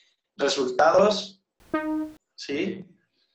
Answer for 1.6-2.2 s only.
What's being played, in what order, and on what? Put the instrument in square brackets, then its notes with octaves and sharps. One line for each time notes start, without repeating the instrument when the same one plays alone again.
[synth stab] D#4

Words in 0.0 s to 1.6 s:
resultados,